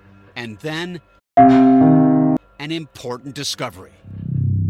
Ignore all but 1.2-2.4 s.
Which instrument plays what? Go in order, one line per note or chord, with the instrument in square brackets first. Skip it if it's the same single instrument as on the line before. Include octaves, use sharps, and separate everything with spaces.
[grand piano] C3 [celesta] F5
[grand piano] D#3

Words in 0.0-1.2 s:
And then